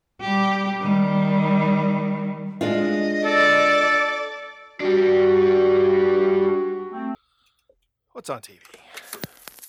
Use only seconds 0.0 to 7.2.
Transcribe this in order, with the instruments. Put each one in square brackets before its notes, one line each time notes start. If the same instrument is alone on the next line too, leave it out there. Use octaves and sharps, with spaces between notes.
[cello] G3 G4
D#3 G3
[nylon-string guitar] G#3 D4 F4 [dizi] D#5
[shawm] A4 [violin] D5
[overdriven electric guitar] G3 D4 [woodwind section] F#4
[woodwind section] A3 C4